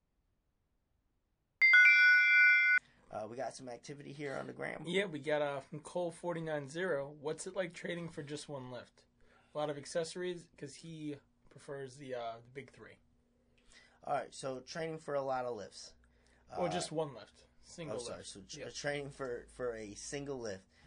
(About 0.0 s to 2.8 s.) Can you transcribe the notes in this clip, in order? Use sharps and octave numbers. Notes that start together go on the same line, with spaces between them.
C7
F#6
D7